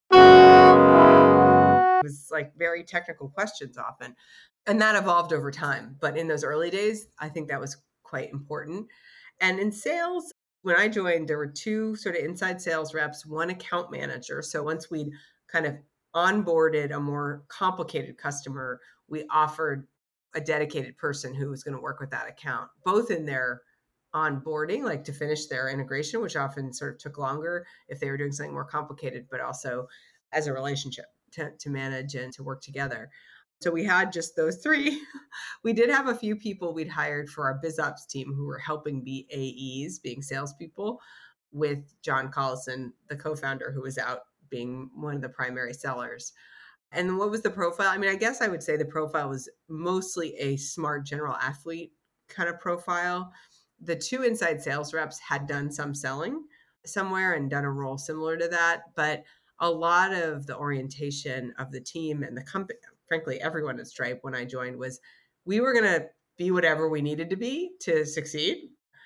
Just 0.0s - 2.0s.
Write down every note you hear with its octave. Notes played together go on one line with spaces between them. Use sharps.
F#2 C#3 G#3 B3 F#4
E4
F#4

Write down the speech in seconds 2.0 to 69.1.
was like very technical questions often and that evolved over time. But in those early days, I think that was quite important. And in sales, when I joined, there were two sort of inside sales reps, one account manager. So once we'd kind of onboarded a more complicated customer, we offered a dedicated person who was going to work with that account, both in their onboarding, like to finish their integration, which often sort of took longer if they were doing something more complicated, but also as a relationship to, to manage and to work together. So we had just those three. we did have a few people we'd hired for our BizOps team who were helping be AEs, being salespeople, with John Collison, the co-founder, who was out being one of the primary sellers. And what was the profile? I mean, I guess I would say the profile was mostly a smart general athlete kind of profile. The two inside sales reps had done some selling somewhere and done a role similar to that, but a lot of the orientation of the team and the company frankly everyone at Stripe when I joined was we were going to be whatever we needed to be to succeed.